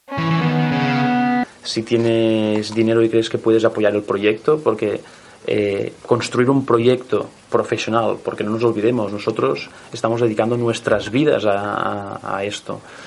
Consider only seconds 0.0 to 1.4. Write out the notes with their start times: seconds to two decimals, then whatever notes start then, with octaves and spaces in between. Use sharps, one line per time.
0.09 C#4
0.18 E3
0.31 E3
0.41 D#3 B3
0.72 C#3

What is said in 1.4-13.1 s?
si tienes dinero y crees que puedes apoyar el proyecto, porque eh, construir un proyecto profesional, porque no nos olvidemos, nosotros estamos dedicando nuestras vidas a, a- a esto.